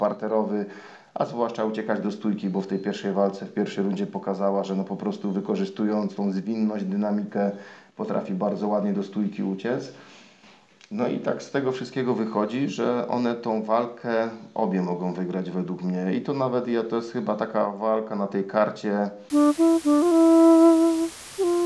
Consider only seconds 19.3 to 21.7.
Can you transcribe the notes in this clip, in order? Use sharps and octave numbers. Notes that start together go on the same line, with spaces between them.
D4
E4
D4
F4
E4
G4
F4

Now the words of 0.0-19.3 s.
parterowy, a zwłaszcza uciekać do stójki, bo w tej pierwszej walce, w pierwszej rundzie pokazała, że no po prostu wykorzystując tą zwinność, dynamikę, potrafi bardzo ładnie do stójki uciec. No i tak z tego wszystkiego wychodzi, że one tą walkę obie mogą wygrać według mnie. I to nawet ja, to jest chyba taka walka na tej karcie